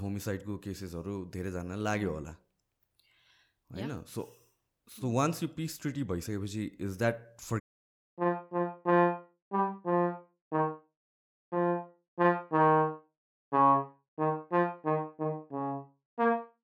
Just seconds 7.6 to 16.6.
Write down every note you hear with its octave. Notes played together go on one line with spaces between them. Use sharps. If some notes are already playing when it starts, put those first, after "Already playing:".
F3
F3
F3
G3
F3
D#3
F3
F3
D#3
C#3
D#3
F3
D#3
D#3
C#3
A#3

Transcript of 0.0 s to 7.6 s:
होमिसाइडको केसेसहरू धेरैजना लाग्यो होला। होइन? सो सो वान्स यो पिस ट्रिटी भइसकेपछि इज द्याट फर